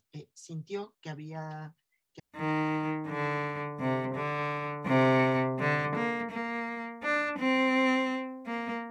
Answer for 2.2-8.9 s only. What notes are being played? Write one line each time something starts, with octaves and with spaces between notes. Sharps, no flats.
D#3
D3
C3
D3
C3
D3
A#3
A#3
D4
C4
A#3